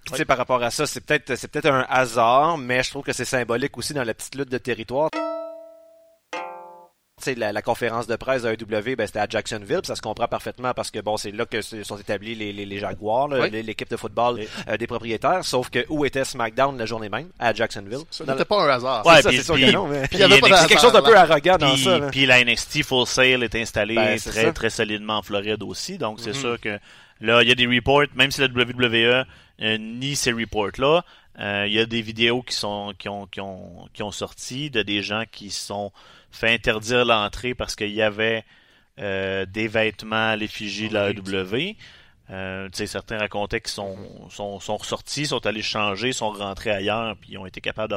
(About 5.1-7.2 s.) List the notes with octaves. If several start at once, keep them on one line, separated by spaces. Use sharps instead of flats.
D#4 E5
F3 G3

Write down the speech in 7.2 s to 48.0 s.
Tu sais, la, la conférence de presse de AEW, ben, c'était à Jacksonville, puis ça se comprend parfaitement parce que bon, c'est là que sont établis les, les, les Jaguars, Oui. l'équipe de football euh, des propriétaires. Sauf que où était SmackDown la journée même? À Jacksonville. Ce n'était pas un hasard. Ouais, c'est ça, puis- c'est sûr puis- que non, mais c'est quelque chose d'un peu arrogant dans Puis, ça. là. puis la NXT Full Sail est installée Ben, très ça. très solidement en Floride aussi, donc c'est Mhm. sûr que là il y a des reports, même si la WWE euh, nie ces reports là, il y a des vidéos qui sont qui ont qui ont qui ont sorti de des gens qui se sont fait interdire l'entrée parce qu'il y avait euh, des vêtements à l'effigie de la. AEW. Euh, tu sais, certains racontaient qu'ils sont, sont, sont ressortis, sont allés changer, sont rentrés ailleurs, puis ils ont été capables de